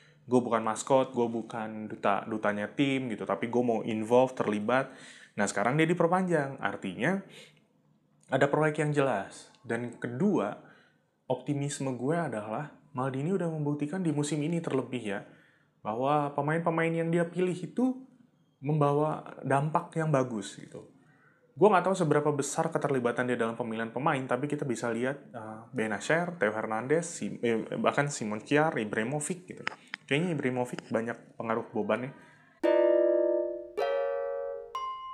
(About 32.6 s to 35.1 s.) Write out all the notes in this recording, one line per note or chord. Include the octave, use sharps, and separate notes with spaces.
E4 F4 B4 D5 D#5
G#4 A#4 C#5 F5
C6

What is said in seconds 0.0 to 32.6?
gue bukan maskot, gue bukan duta dutanya tim gitu, tapi gue mau involve, terlibat. Nah sekarang dia diperpanjang, artinya ada proyek yang jelas. Dan kedua, optimisme gue adalah Maldini udah membuktikan di musim ini terlebih ya, bahwa pemain-pemain yang dia pilih itu membawa dampak yang bagus gitu. Gue nggak tahu seberapa besar keterlibatan dia dalam pemilihan pemain, tapi kita bisa lihat uh, Benacer, Theo Hernandez, si, eh, bahkan Simon Kjaer, Ibrahimovic gitu. Kayaknya Ibrahimovic banyak pengaruh Boban ya.